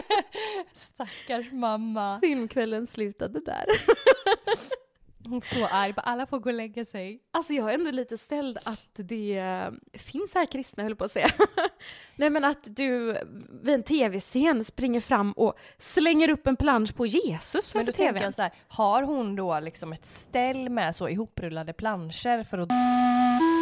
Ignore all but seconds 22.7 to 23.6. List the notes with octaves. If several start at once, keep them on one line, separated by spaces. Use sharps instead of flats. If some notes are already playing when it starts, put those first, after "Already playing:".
Already playing: B3
E4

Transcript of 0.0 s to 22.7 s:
Stackars mamma. Filmkvällen slutade där. Hon är så arg, bara alla får gå och lägga sig. Alltså jag är ändå lite ställd att det eh, finns här kristna höll på att säga. Nej men att du vid en tv-scen springer fram och slänger upp en plansch på Jesus Men då tänker tvn. jag så här, har hon då liksom ett ställ med så ihoprullade planscher för att